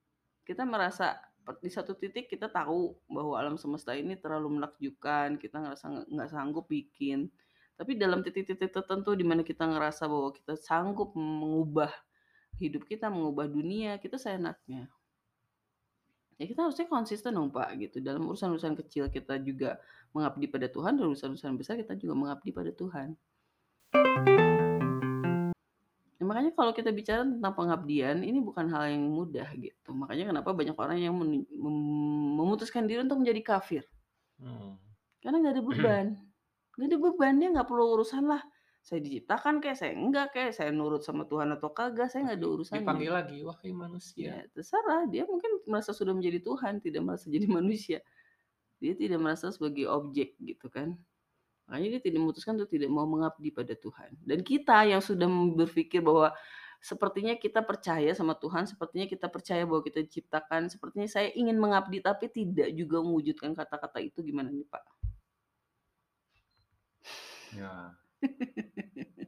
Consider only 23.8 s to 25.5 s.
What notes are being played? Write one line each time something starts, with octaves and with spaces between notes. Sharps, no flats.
C4 D5
C5
C3
G4
E2 A4
E2
C3
C3
F3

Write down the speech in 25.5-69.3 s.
Ya makanya kalau kita bicara tentang pengabdian, ini bukan hal yang mudah gitu. Makanya kenapa banyak orang yang memutuskan diri untuk menjadi kafir. Hmm. Karena nggak ada beban. Nggak ada beban, dia nggak perlu urusan lah, saya diciptakan kek, saya enggak kek, saya nurut sama Tuhan atau kagak, saya nggak ada urusannya. dipanggil lagi, "Wahai Ya manusia." terserah, dia mungkin merasa sudah menjadi Tuhan, tidak merasa jadi manusia. Dia tidak merasa sebagai objek gitu kan. Makanya dia tidak memutuskan untuk tidak mau mengabdi pada Tuhan. Dan kita yang sudah berpikir bahwa sepertinya kita percaya sama Tuhan, sepertinya kita percaya bahwa kita diciptakan, sepertinya saya ingin mengabdi tapi tidak juga mewujudkan kata-kata itu, gimana nih, Pak? Ya.